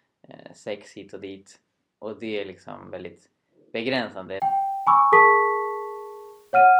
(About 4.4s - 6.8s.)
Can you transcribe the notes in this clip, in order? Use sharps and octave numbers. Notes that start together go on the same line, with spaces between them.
G5
G#5 B5 C#6 D6 E6
G#4 A#4 A5 C#6 D#6 B6
C#5 F#5 F6 D#7